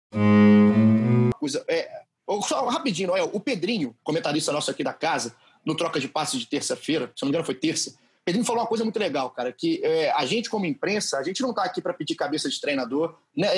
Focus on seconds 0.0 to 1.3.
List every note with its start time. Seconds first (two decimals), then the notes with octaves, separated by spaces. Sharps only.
0.15 G#2 G#3
0.72 A2 A3
1.02 B2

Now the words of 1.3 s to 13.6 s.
coisa. É, só rapidinho, Noel. O Pedrinho, comentarista nosso aqui da casa, no troca de passes de terça-feira, se não me engano foi terça, Pedrinho falou uma coisa muito legal, cara, que é, a gente, como imprensa, a gente não está aqui para pedir cabeça de treinador, né?